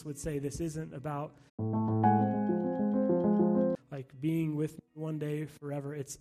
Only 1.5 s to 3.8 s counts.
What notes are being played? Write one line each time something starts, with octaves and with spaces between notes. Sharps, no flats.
A2
A3
A2
G#3 F#5 G#5
C4
G#3
F3
C4
G#3
C4
F3
G#3
F3
C4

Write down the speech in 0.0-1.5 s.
would say this isn't about